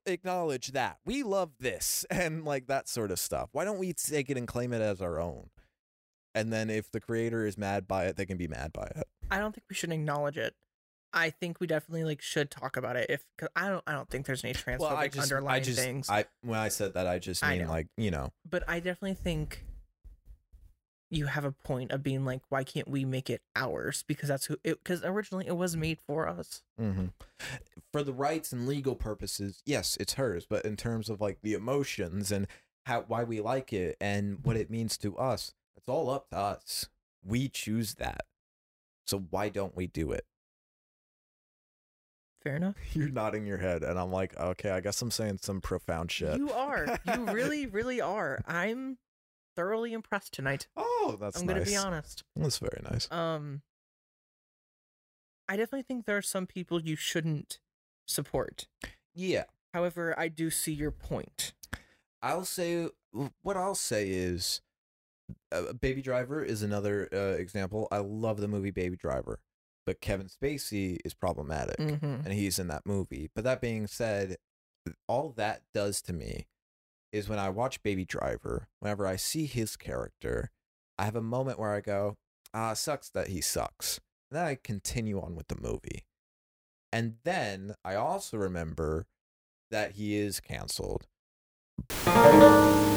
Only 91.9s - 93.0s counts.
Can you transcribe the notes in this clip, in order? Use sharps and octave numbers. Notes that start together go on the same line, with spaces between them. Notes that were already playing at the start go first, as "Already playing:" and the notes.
F3
A#3
D3
G#2
D4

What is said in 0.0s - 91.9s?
acknowledge that we love this and like that sort of stuff why don't we take it and claim it as our own and then if the creator is mad by it they can be mad by it I don't think we should acknowledge it. I think we definitely like should talk about it if cause I don't I don't think there's any transphobic underlying I just, things. I when I said that, I just mean know. like you know, but I definitely think you have a point of being like, why can't we make it ours? Because that's who it because originally it was made for us. mhm. for the rights and legal purposes, yes, it's hers. But in terms of like the emotions and how why we like it and what it means to us, it's all up to us. We choose that. So why don't we do it? Fair enough. You're nodding your head, and I'm like, okay, I guess I'm saying some profound shit. You are. You really, really are. I'm thoroughly impressed tonight. oh, that's I'm gonna be honest. That's very nice. Um I definitely think there are some people you shouldn't support. Yeah. However, I do see your point. I'll say what I'll say is uh, Baby Driver is another uh, example. I love the movie Baby Driver, but Kevin Spacey is problematic Mm-hmm. and he's in that movie. But that being said, all that does to me is when I watch Baby Driver, whenever I see his character, I have a moment where I go, ah, sucks that he sucks. And then I continue on with the movie. And then I also remember that he is canceled.